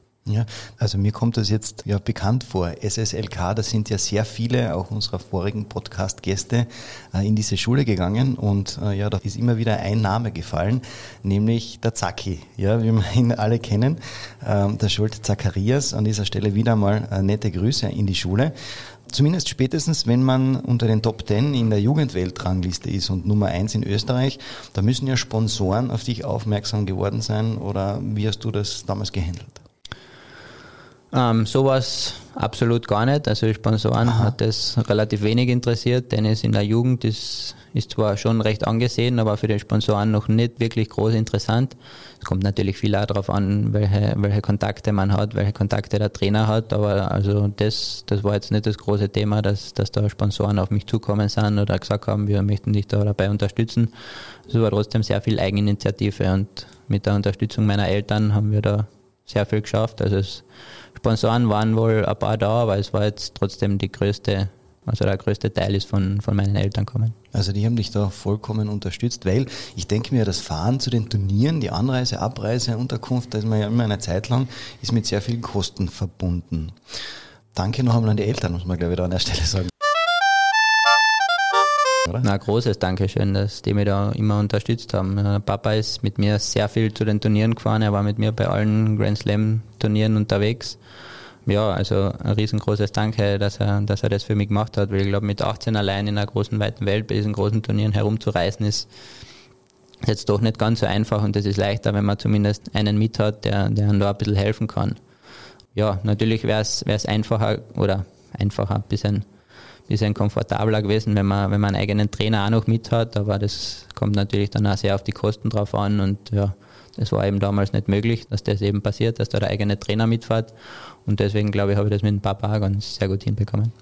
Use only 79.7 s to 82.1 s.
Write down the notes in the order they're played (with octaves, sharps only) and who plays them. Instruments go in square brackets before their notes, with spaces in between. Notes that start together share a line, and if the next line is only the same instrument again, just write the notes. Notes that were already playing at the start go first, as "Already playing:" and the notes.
[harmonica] D5
E5
F5
G5
A5
D5 F5 A5
G5
F5
G5
G4 A#4 D5
D5
C5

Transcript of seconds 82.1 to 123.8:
oder? Na, großes Dankeschön, dass die mich da immer unterstützt haben. Papa ist mit mir sehr viel zu den Turnieren gefahren, er war mit mir bei allen Grand Slam Turnieren unterwegs ja, also ein riesengroßes Danke, dass er, dass er das für mich gemacht hat, weil ich glaube, mit 18 allein in einer großen, weiten Welt bei diesen großen Turnieren herumzureisen ist jetzt doch nicht ganz so einfach und das ist leichter, wenn man zumindest einen mit hat, der, der einem da ein bisschen helfen kann. Ja, natürlich wäre es einfacher oder einfacher, ein bisschen, bisschen komfortabler gewesen, wenn man, wenn man einen eigenen Trainer auch noch mit hat, aber das kommt natürlich dann auch sehr auf die Kosten drauf an und ja, das war eben damals nicht möglich, dass das eben passiert, dass da der eigene Trainer mitfährt. Und deswegen glaube ich, habe ich das mit dem Papa ganz sehr gut hinbekommen.